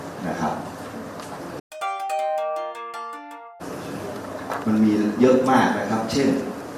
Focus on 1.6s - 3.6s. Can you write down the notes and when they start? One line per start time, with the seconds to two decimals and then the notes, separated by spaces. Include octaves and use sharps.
1.72 D#5
1.81 G4 D5 F5
2.00 G4
2.10 D#5 G5
2.19 C4
2.38 A#3
2.56 F4
2.75 A#3
2.94 A#3 F5 A5
3.13 D4
3.31 A#3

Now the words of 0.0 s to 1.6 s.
นะครับ